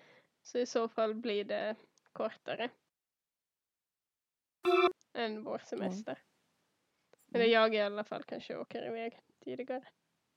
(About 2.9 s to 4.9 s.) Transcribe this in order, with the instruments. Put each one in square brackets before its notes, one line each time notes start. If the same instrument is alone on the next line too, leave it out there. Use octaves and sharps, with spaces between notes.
[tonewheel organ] F4 D6 E6 [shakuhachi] F#4